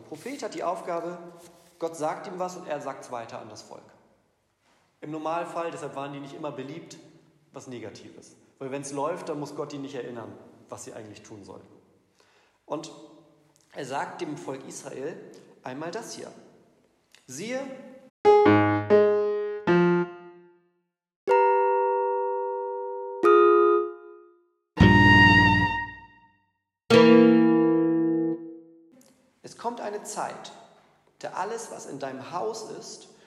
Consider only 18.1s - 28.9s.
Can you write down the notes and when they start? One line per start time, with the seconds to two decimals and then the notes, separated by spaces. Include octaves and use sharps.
18.25 G#4
18.46 G#2
18.90 G#3
19.67 F3
21.28 G4 B4 A#5
23.23 F4 G#4 D#6 F6
24.80 A#1 G2 F3 A#5
26.90 E3 A#3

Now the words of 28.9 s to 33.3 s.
es kommt eine Zeit, da alles, was in deinem Haus ist